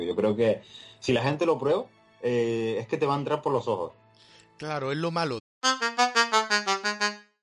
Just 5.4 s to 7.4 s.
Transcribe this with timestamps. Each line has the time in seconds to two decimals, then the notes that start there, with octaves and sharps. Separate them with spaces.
5.64 C4
5.81 A#3
5.98 B3
6.16 A#3
6.33 A3
6.51 G#3
6.67 G3
6.85 G#3
7.01 G#3